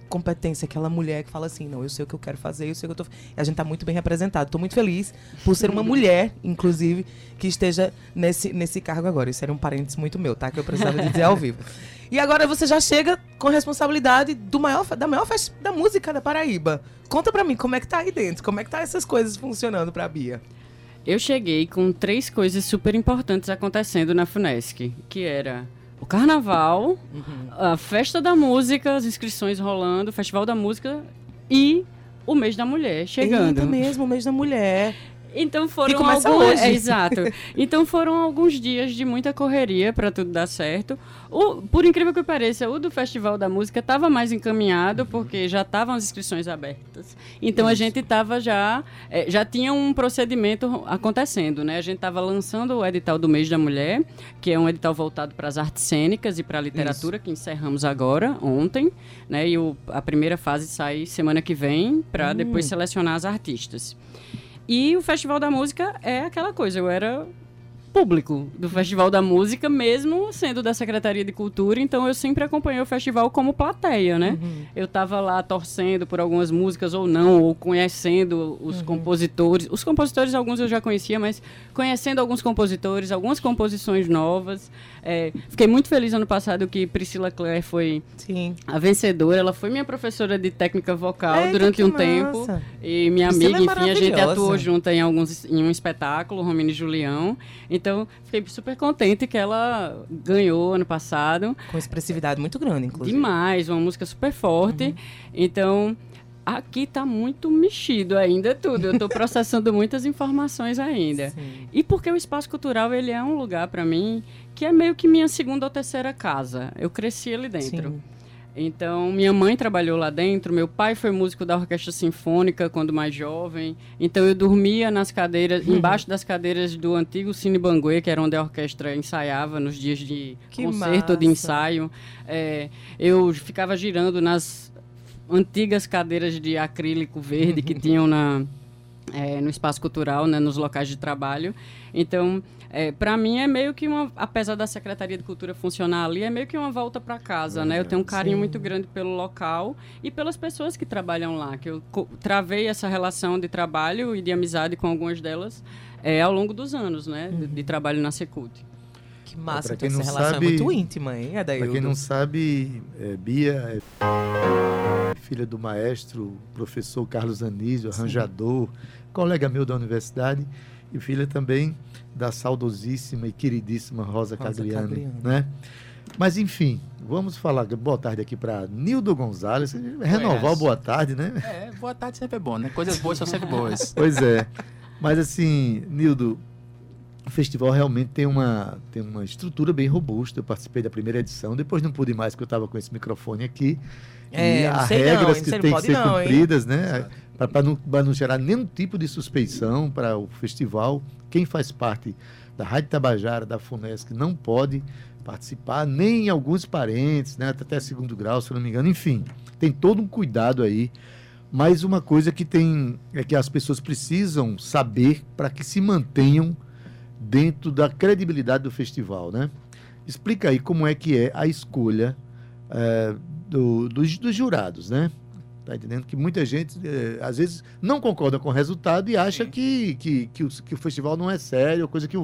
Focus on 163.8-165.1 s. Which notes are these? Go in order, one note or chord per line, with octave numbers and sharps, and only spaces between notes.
G#2 G#4 C5
C5
F#3 C4 A#4 C#5
G#2 A#4